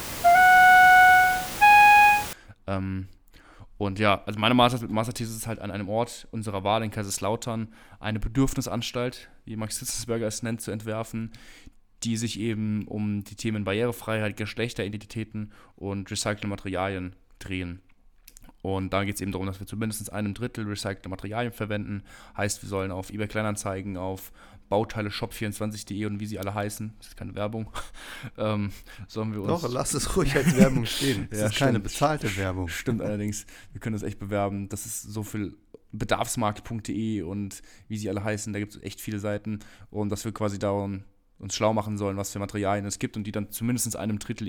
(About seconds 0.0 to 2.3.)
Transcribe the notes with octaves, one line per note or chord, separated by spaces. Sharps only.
F5
F#5
G#5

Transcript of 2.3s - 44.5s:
Ähm, Und ja, also meine Master ist halt an einem Ort unserer Wahl in Kaiserslautern eine Bedürfnisanstalt, wie Max Hitzelsberger es nennt, zu entwerfen, die sich eben um die Themen Barrierefreiheit, Geschlechteridentitäten und recycelte Materialien drehen. Und da geht es eben darum, dass wir zumindest einem Drittel recycelte Materialien verwenden. Heißt, wir sollen auf eBay Kleinanzeigen, auf Bauteile shop24.de und wie sie alle heißen, das ist keine Werbung, ähm, sollen wir uns. Doch, lass es ruhig als Werbung stehen. Das ja, ist stimmt. keine bezahlte Werbung. Stimmt allerdings, wir können das echt bewerben. Das ist so viel bedarfsmarkt.de und wie sie alle heißen, da gibt es echt viele Seiten und dass wir quasi darum uns schlau machen sollen, was für Materialien es gibt und die dann zumindest einem Drittel